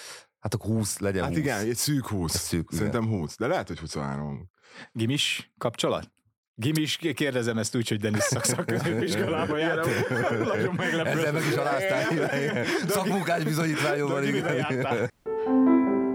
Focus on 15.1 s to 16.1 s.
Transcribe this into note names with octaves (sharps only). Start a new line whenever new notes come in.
A4
C4
E4
G3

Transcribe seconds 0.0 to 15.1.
Hát akkor 20 legyen Hát 20. igen, egy szűk 20. Egy szűk, Szerintem igen. 20, de lehet, hogy 23. Gimis kapcsolat? Gimis, kérdezem ezt úgy, hogy Denis szakszakközépiskolába járt. Nagyon meglepő. Ezzel meg is aláztál. Szakmunkás bizonyítványom van. Gimivel jártál.